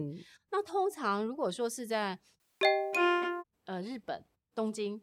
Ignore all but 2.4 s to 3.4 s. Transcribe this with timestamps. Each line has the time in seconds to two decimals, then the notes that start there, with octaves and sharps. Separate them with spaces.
2.61 G4 D#5 G5
2.95 F4 D#7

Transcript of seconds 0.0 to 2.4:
嗯、那通常如果说是在